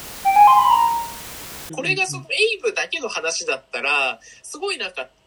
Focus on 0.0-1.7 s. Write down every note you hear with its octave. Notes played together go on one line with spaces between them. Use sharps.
G5
G#5
C6
B5
A#5